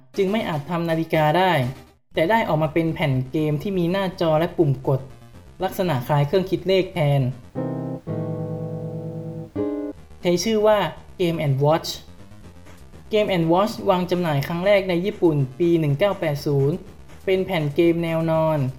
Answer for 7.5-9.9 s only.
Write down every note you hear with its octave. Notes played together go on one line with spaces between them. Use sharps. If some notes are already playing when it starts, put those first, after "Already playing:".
C3 E3 B3 C4 D#4 A#4
A2 D#3 E3 G3 A3
D4 D#4 G#4 B4 C5